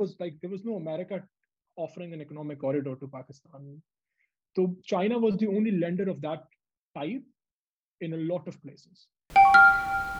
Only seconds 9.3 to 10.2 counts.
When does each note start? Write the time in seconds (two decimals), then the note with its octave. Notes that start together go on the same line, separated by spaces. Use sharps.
9.36 G5
9.45 C#6
9.54 F6